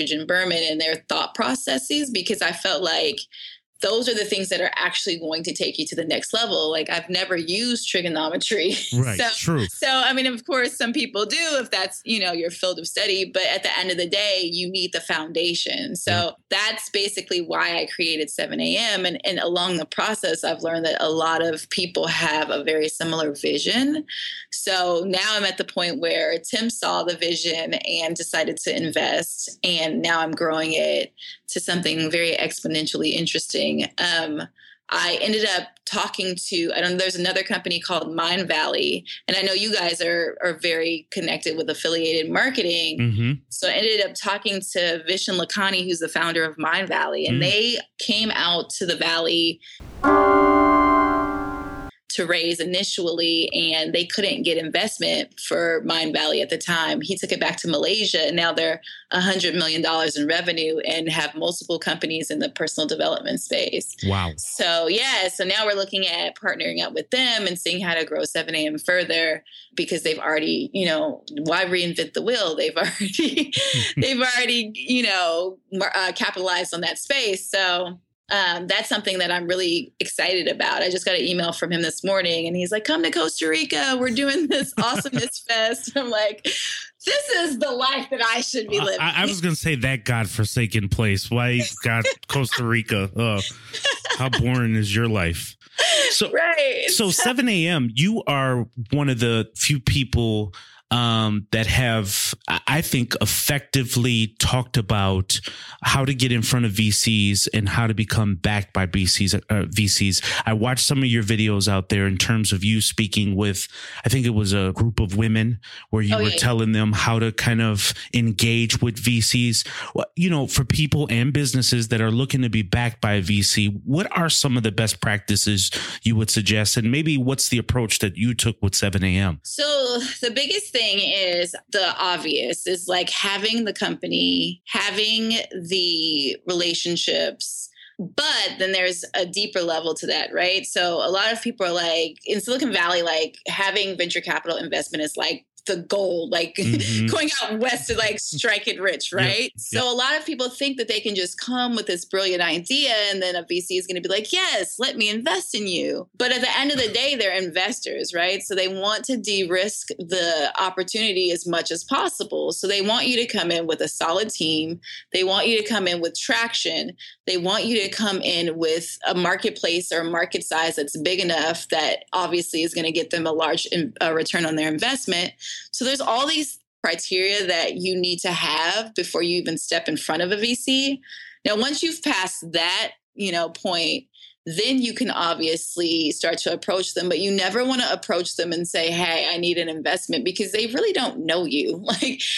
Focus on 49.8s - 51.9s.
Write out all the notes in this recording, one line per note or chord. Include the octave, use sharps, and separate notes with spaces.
C#4 D4 F#4 G4 E5 C6